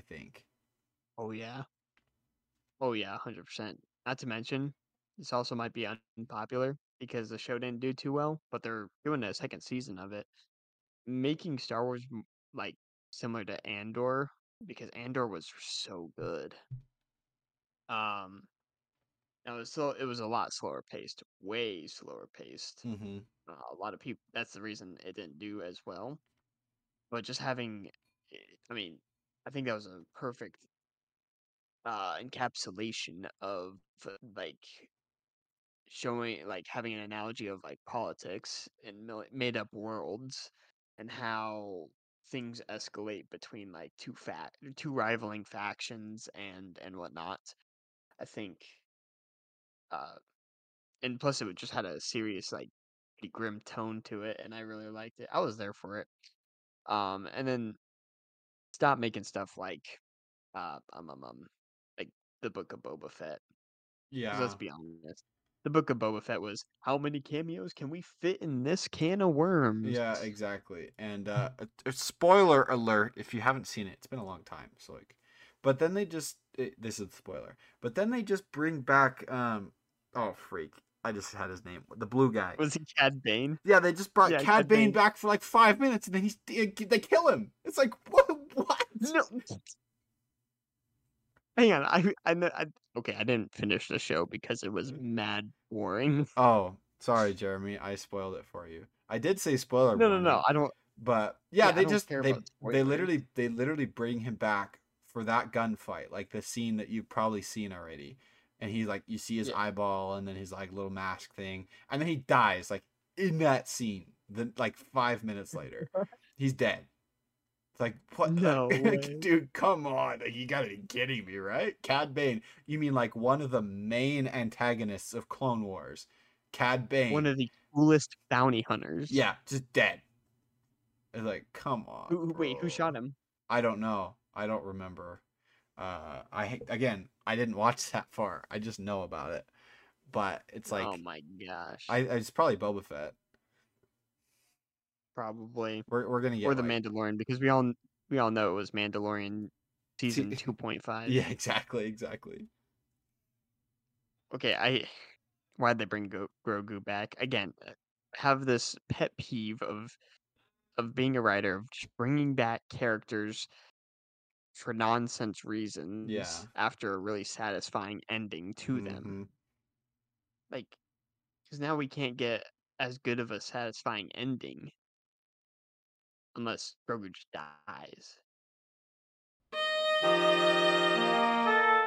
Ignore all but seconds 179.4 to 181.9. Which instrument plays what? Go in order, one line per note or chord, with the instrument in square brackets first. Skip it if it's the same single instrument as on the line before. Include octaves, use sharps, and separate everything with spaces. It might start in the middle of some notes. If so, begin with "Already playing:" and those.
[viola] D#5
[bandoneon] D#3 F3 G4
[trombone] A#3
[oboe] A4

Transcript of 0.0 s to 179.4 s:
think. Oh yeah. Oh yeah, hundred percent. Not to mention, this also might be unpopular because the show didn't do too well, but they're doing a second season of it, making Star Wars like similar to Andor because Andor was so good. Um, now it was still it was a lot slower paced, way slower paced. mm-hmm. Uh, a lot of people. That's the reason it didn't do as well. But just having, eh, I mean, I think that was a perfect uh encapsulation of uh, like showing like having an analogy of like politics and made up worlds and how things escalate between like two fat two rivaling factions and and whatnot i think uh and plus it just had a serious like pretty grim tone to it and i really liked it. I was there for it. Um and then stop making stuff like uh um, um, um like the book of boba fett yeah let's be honest the book of boba fett was how many cameos can we fit in this can of worms Yeah, exactly. And uh, a, a spoiler alert if you haven't seen it, it's been a long time. So like, but then they just it, this is the spoiler. But then they just bring back um oh freak, I just had his name, the blue guy. was he cad bane yeah, they just brought Yeah, Cad Cad Bane Bane. back for like five minutes, and then he's they, they kill him. It's like what what? No. Hang on, I, I, I okay, I didn't finish the show because it was mad boring. Oh, sorry, Jeremy. I spoiled it for you. I did say spoiler. No, no, warning, no, I don't. But yeah, Yeah, they just they they literally they literally bring him back for that gunfight, like the scene that you've probably seen already. And he's like, you see his Yeah. eyeball, and then his like little mask thing, and then he dies like in that scene. Then like five minutes later, he's dead. It's like what? No like, dude, come on! Like, you gotta be kidding me, right? Cad Bane. You mean like one of the main antagonists of Clone Wars, Cad Bane? One of the coolest bounty hunters. Yeah, just dead. It's like, come on. Who, who- wait, who shot him? I don't know. I don't remember. Uh, I again, I didn't watch that far. I just know about it. But it's like, oh my gosh. I, it's probably Boba Fett. Probably We're we're gonna get or the like- Mandalorian because we all we all know it was Mandalorian season two point five. Yeah, exactly, exactly. Okay, I why'd they bring Go- Grogu back again? uh, Have this pet peeve of of being a writer of just bringing back characters for nonsense reasons. Yeah. After a really satisfying ending to them, Mhm. like because now we can't get as good of a satisfying ending unless Grogu just dies,